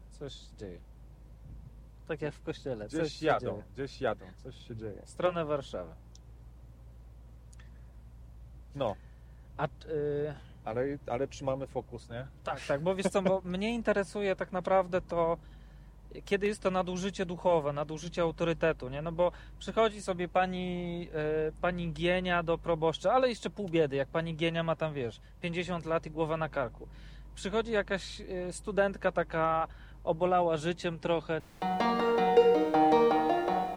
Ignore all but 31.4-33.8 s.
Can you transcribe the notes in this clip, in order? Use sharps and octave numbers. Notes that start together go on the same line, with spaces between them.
F#3
A#3
A#4
F#3
A#4
D#4
D#3
A#3
D#3
F4
F#3